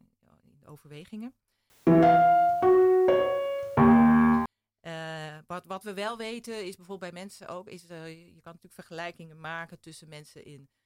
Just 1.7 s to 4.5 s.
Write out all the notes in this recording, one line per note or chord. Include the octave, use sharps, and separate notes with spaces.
E3
F5
F#4
C#5
D#2